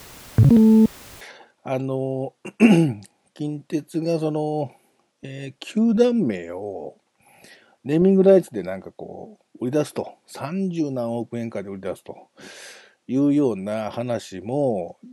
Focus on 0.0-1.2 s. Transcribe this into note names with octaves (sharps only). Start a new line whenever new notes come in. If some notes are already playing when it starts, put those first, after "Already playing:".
A2
C#3
A#3
A3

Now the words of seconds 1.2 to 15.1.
あの、近鉄がその、えー、球団名を ネーミングライツでなんかこう、売り出すと、30何億円かで売り出すと いうような話も、